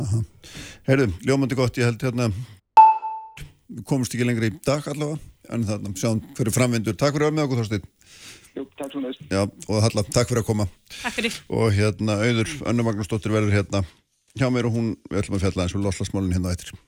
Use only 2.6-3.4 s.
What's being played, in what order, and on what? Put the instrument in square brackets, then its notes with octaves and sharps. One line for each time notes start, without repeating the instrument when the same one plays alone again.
[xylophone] A5